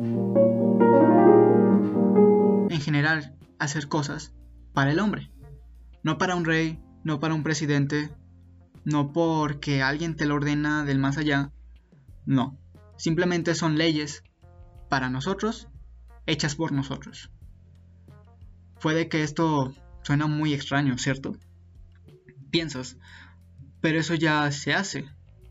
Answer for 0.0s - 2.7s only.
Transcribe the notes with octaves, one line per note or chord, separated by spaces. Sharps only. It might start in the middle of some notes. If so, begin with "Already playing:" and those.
Already playing: A#2
G3 A#3
A#2 C#5
G3 A#3
A#2 A#4
C#4
G3 A#3 D#4
F4
G4
A#2 G#4
G3 A#3
G#2
G3 A#3
G#2 G#4
G3 A#3